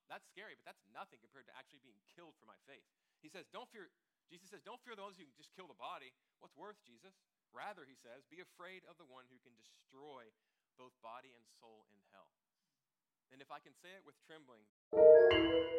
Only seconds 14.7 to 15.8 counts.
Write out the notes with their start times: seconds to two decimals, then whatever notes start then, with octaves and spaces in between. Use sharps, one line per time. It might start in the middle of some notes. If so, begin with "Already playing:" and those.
14.93 A4 A#4 D#5
15.15 F#4 E5 G#6
15.31 E4 C7 F7 F#7
15.47 B4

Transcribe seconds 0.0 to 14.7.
that's scary, but that's nothing compared to actually being killed for my faith. He says, Don't fear, Jesus says, Don't fear those who can just kill the body. What's worth, Jesus? Rather, he says, Be afraid of the one who can destroy both body and soul in hell. And if I can say it with trembling,